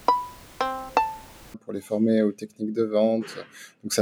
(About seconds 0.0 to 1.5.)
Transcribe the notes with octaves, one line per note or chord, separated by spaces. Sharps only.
B5
C4
A5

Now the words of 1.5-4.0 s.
pour les former aux techniques de vente. Donc, ça